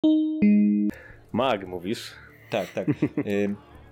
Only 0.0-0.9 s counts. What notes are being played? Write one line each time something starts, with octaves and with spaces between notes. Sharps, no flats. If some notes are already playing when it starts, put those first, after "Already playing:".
D#4
G#3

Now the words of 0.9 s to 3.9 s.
Mag, mówisz? Tak, tak. Ym,